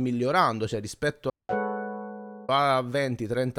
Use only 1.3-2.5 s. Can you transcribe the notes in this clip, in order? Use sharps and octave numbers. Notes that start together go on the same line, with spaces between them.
G#3 A4 B4 C#5 F#5